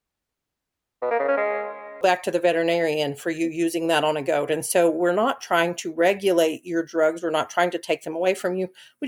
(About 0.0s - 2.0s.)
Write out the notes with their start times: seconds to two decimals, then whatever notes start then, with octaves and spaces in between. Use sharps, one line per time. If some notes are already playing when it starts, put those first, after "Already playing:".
1.02 B2
1.11 A#3
1.19 C#3
1.28 C#4
1.37 G#3